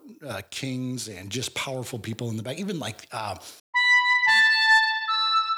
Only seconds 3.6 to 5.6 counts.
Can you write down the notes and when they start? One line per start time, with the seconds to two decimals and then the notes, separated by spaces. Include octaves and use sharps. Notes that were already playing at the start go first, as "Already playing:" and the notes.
3.74 B5
4.26 A5
5.08 E6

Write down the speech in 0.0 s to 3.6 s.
uh, kings and just powerful people in the back, even like uh,